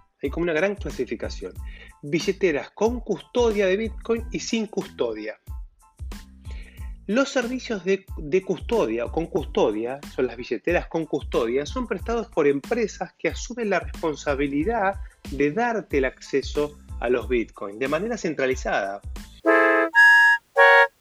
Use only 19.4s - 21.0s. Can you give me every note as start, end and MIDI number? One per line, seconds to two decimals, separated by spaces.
19.45 19.83 64
19.45 19.83 68
19.45 19.83 69
19.45 19.83 72
19.94 20.34 82
19.94 20.34 92
20.56 20.83 70
20.56 20.83 73
20.56 20.83 78
20.56 20.83 79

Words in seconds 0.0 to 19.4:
Hay como una gran clasificación. Billeteras con custodia de bitcoin y sin custodia. Los servicios de, custodia o con custodia, son las billeteras con custodia, son prestados por empresas que asumen la responsabilidad de darte el acceso a los bitcoins de manera centralizada.